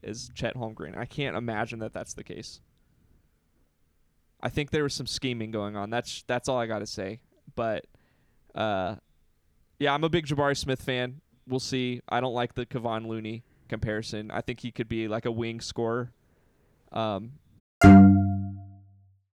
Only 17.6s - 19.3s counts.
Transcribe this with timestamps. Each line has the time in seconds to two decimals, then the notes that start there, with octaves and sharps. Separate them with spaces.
17.81 G2 F5